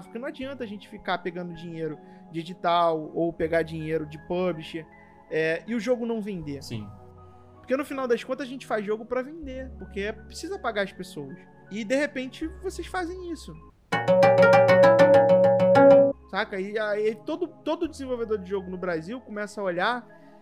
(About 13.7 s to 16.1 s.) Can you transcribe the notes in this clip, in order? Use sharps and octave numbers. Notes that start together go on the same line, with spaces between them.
A#2 F#4
F#3
A#2 G4
F#3 A#4
A#2 G4
F#3 F#4
A#2 E4
F#3 D4
A#2
F#3
A#2
F#3
B2 C#4
G3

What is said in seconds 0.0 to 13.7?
Porque não adianta a gente ficar pegando dinheiro de edital ou pegar dinheiro de publisher é, e o jogo não vender. Sim. Porque no final das contas a gente faz jogo para vender, porque precisa pagar as pessoas. E de repente vocês fazem isso,